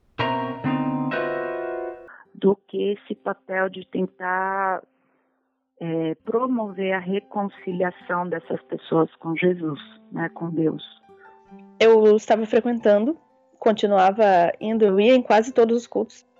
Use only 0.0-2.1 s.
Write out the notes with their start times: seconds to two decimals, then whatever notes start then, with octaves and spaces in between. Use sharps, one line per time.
0.19 B2 C4 C#4 A#4 E5 A#5
0.64 D3 B3 C4 D#4
1.11 F4 F#4 B4 C5 D#5 E5